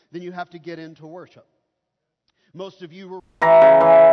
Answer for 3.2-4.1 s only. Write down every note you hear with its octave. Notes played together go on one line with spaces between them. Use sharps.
E3 A#5
C#3
E3